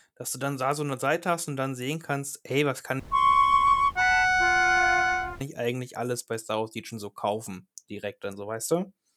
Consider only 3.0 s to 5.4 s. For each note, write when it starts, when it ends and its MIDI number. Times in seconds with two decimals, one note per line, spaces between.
3.12 3.89 84
3.12 3.89 85
3.97 5.28 78
3.97 4.22 81
3.97 4.22 83
4.39 5.34 65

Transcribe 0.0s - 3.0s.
dass du dann da so eine Seite hast und dann sehen kannst, hey, was kann